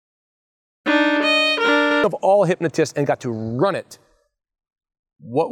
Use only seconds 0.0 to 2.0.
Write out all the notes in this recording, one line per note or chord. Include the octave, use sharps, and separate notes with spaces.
D4 D#4
D#5
D4 A#4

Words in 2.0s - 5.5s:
of all hypnotists and got to run it, what